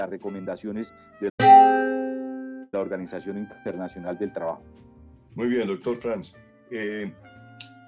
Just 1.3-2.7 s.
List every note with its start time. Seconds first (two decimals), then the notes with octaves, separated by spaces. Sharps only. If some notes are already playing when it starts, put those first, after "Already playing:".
1.40 C4 G4 G#4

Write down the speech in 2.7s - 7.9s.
la Organización Internacional del Trabajo. Muy bien, doctor Franz. Eh,